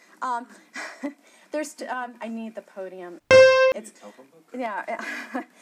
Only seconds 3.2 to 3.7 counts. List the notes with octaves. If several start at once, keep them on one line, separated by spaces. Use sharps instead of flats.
C5